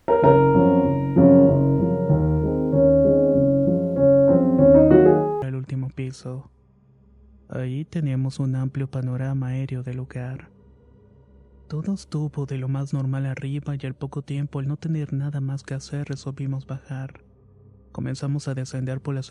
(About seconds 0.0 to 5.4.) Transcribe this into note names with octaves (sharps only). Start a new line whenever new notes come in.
A#4
F#1 A#4
F#2 F3 C4
F#1
F#2 C#3 F3
F#1
F#2 C#3 F3
D#2
D#3 G#3 C4
D#2 C#4
D#3 G#3 C4
F#1
F#2 F3 G#3
F#1 C#4
F#2 F3 G#3 C4
D#2 C#4
D#4
D#3 F#3 A#3 F#4
G#4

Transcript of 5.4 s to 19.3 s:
al último piso. Ahí teníamos un amplio panorama aéreo del lugar. Todo estuvo de lo más normal arriba y al poco tiempo, al no tener nada más que hacer, resolvimos bajar. Comenzamos a descender por las